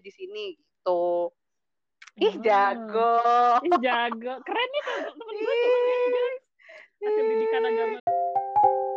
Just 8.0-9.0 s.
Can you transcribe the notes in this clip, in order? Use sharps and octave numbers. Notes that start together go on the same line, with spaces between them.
G4 C5 F5
G5
G#5
G4 C5 G5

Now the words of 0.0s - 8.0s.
di sini gitu. Ih jago. Ih jago. Keren nih temen gue hasil pendidikan agama